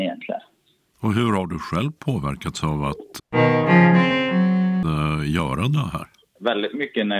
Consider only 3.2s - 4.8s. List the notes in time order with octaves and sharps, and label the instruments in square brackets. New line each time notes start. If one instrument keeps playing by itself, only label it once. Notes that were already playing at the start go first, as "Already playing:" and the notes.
[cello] B2 D#3
C#3 F3
C4
F#3